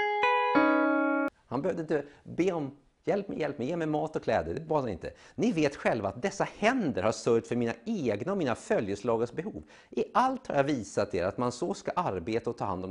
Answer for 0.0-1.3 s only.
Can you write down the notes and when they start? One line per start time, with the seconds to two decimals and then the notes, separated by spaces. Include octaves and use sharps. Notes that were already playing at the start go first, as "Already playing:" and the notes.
Already playing: G#4
0.23 B4
0.55 C#4 D#4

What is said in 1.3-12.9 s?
han behövde inte be om hjälp mig, hjälp mig, ge mig mat och kläder. Det bad han inte. Ni vet själva att dessa händer har sörjt för mina egna och mina följeslagars behov. I allt har jag visat er att man så ska arbeta och ta hand om